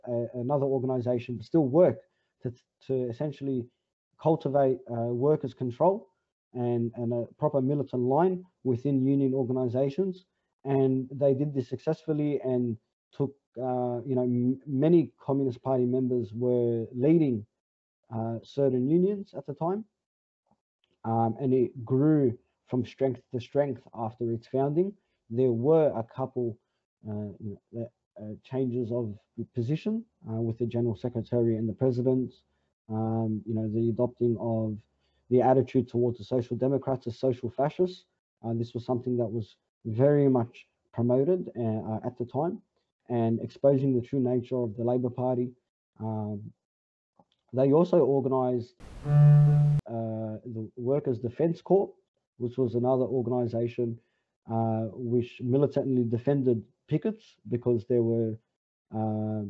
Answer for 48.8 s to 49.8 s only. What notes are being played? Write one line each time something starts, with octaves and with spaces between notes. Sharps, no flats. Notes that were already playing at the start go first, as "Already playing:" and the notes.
D3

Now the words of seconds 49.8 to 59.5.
uh, the Workers' Defence Corps, which was another organisation uh, which militantly defended pickets because there were uh,